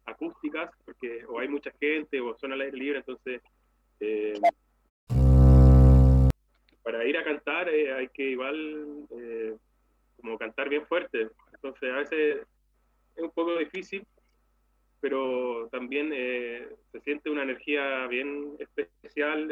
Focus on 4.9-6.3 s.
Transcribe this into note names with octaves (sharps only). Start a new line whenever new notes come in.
C2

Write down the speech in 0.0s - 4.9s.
acústicas, porque o hay mucha gente o son al aire libre, entonces eh,